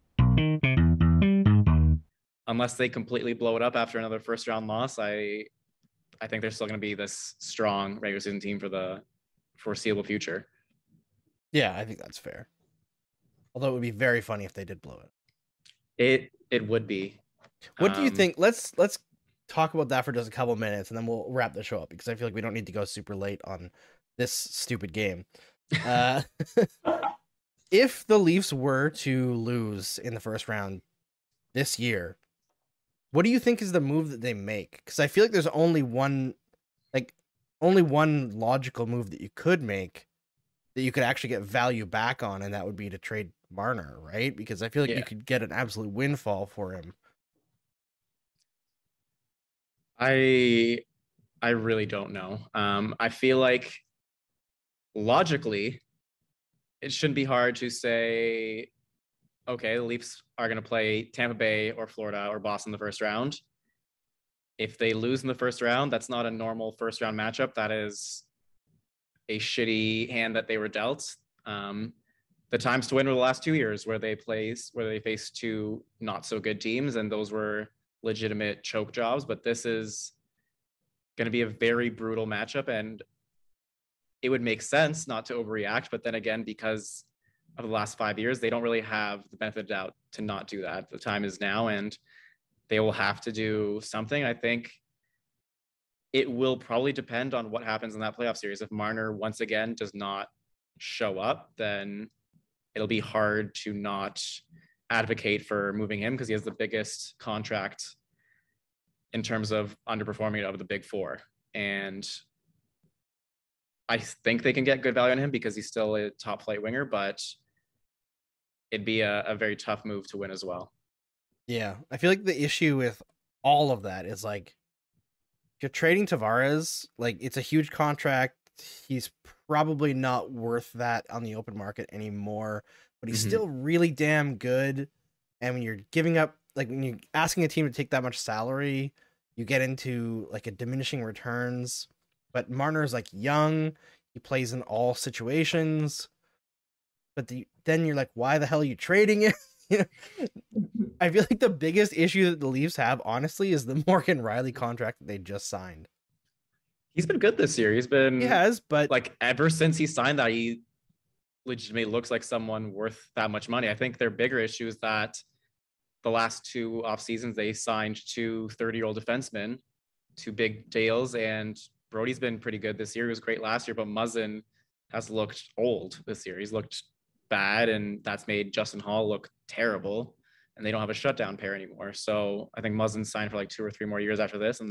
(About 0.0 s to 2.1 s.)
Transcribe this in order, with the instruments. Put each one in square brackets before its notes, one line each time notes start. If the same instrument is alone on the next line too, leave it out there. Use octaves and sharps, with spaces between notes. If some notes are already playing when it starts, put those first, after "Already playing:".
[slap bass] B1
D#3
C3
E2
E2
G3
G#2
D#2